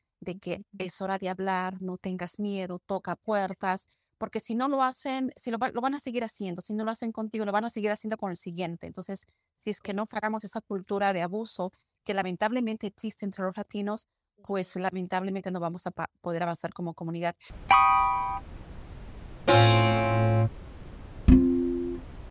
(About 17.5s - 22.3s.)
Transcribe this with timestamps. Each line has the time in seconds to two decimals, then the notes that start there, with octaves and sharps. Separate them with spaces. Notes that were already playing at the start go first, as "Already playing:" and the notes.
17.71 G5 B5 C#6 D#6
19.48 A2 C4 C#4 F4
21.28 C4 F4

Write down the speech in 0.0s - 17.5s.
de que es hora de hablar, no tengas miedo, toca puertas, porque si no lo hacen, si lo, van a seguir haciendo, si no lo hacen contigo, lo van a seguir haciendo con el siguiente. Entonces, si es que no pagamos esa cultura de abuso que lamentablemente existe entre los latinos, pues lamentablemente no vamos a poder avanzar como comunidad.